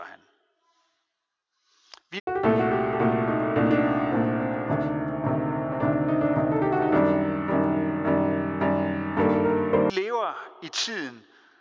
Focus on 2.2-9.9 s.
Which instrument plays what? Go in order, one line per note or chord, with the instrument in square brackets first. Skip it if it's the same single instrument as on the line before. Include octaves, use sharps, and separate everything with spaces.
[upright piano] F#4
G4
C2 A#2 A3 A4
F#4
G4
G4
C2 A#2 A3 F#4
D#4
C2 A#2 A3 D4
D#4
D4
C2 A#2 A3 C4
C4
D2 C3 D#3 D4
D2 C3 D#3
C4
D2 C3 D#3 D4
D#4
D4
D2 C3 D#3 D#4
A4
G4
F#4
D#4
F#2 D#3 G3 D4
F#2 D#3 G3
F#2 D#3 G3
F#2 D#3 G3
G2 D#3 G3 A#3 A4
A4
A#4
D#3 G3 A#3 C5